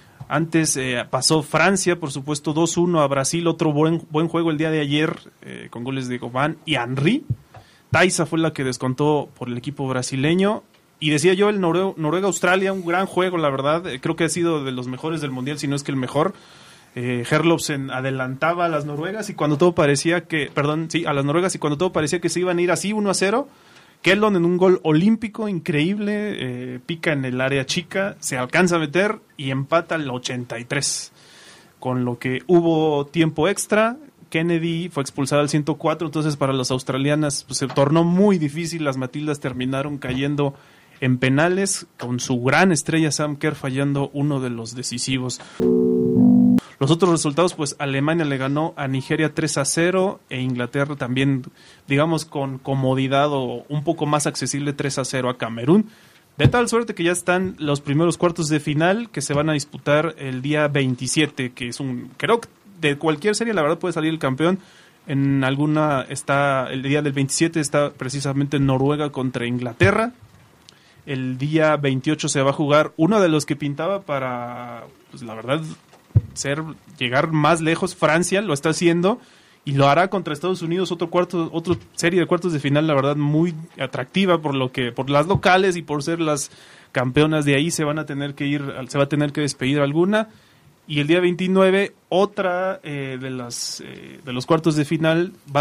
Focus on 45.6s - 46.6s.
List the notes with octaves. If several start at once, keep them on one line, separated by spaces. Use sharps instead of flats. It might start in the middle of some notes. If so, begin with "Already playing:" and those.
Already playing: F#3 B3 F#4 A4
B2 G3 B3